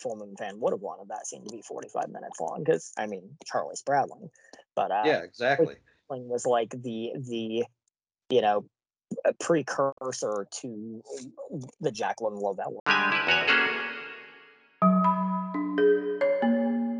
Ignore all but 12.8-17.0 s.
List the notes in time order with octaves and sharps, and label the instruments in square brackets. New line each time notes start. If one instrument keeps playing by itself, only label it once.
[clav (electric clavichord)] D3 G3 G#3 G4 G#5
E4 B4
E2 F#4 C#5 G#5
A#3 C#4 F#4 G#4 A4
[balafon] F#3
B5
D4
G#4
C#5
A#3